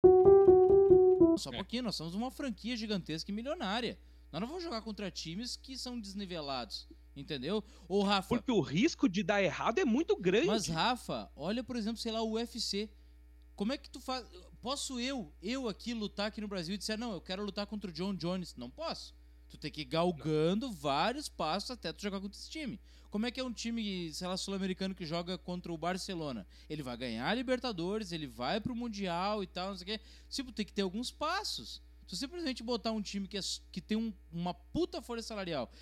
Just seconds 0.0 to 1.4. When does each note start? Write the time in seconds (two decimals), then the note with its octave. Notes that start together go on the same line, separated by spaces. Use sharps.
0.04 F#4
0.25 G4
0.47 F#4
0.69 G4
0.90 F#4
1.20 E4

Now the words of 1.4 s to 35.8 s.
só um É. pouquinho. Nós somos uma franquia gigantesca e milionária. Nós não vamos jogar contra times que são desnivelados. Entendeu? Ou Rafa. Porque o risco de dar errado é muito grande. Mas, Rafa, olha, por exemplo, sei lá, o UFC. Como é que tu faz. Posso eu, eu aqui, lutar aqui no Brasil e dizer, não, eu quero lutar contra o John Jones? Não posso. Tu tem que ir galgando vários passos até tu jogar contra esse time. Como é que é um time, sei lá, sul-americano que joga contra o Barcelona? Ele vai ganhar a Libertadores, ele vai pro Mundial e tal, não sei o quê. Tipo, tem que ter alguns passos. Tu simplesmente botar um time que, é, que tem um- uma puta folha salarial,